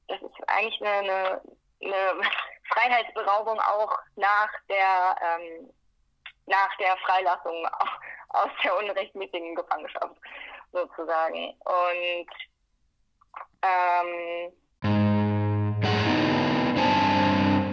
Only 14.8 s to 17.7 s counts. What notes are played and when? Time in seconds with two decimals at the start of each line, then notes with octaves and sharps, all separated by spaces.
14.84 G#2
15.83 F#2 A2 G#4 F#5
16.05 B3 D#4 E4
16.76 G2 C4 D4 C5 G#5 A5